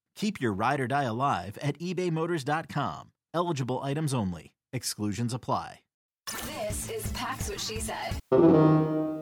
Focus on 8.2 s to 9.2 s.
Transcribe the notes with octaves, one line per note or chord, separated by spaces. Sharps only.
C3
F2
E3
F#2
D#3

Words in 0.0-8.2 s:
Keep your ride or die alive at ebaymotors.com. Eligible items only. Exclusions apply. This is Pax What She Said.